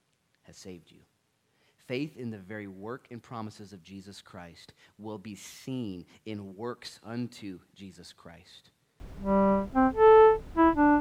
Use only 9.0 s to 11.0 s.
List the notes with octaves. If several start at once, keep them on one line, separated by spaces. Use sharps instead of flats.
G3
C4
A4
E4
D4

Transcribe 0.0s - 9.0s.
has saved you. Faith in the very work and promises of Jesus Christ will be seen in works unto Jesus Christ.